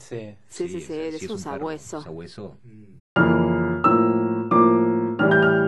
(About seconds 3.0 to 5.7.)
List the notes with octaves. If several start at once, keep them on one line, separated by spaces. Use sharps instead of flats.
F2 C#3 E3 A#3 F6
A2 F3 A#3 E6
A2 F3 A#3 D6
A2 E3 G3 F6
G6
F6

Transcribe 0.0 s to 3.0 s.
Sí. Sí, sí, sí, si es un sabueso. sabueso. Mm,